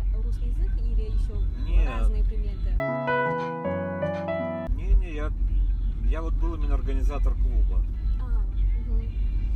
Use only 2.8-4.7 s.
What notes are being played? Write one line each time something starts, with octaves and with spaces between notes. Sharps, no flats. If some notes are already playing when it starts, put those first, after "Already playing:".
Already playing: C#3 E5
B3
B4
E3 B4
F#2 C#5
E3 D5
E5
B3